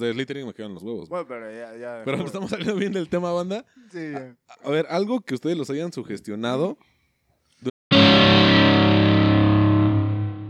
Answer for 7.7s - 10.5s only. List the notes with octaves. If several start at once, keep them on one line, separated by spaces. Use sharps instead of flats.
G#2 C#4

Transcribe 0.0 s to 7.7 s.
de Slytherin me cayeron los huevos. Bueno, pero ya, ya. Pero estamos saliendo bien del tema, banda. Sí, ya. A ver, algo que ustedes los hayan sugestionado de